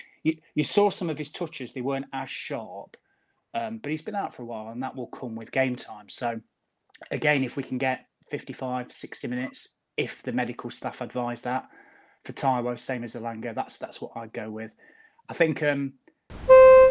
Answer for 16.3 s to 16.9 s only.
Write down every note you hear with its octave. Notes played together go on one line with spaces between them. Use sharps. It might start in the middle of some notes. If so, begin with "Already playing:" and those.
C5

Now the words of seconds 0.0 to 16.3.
you, you saw some of his touches; they weren't as sharp, um, but he's been out for a while, and that will come with game time. So, again, if we can get 55, 60 minutes, if the medical staff advise that for Taiwo, same as Elanga, that's that's what I'd go with. I think um,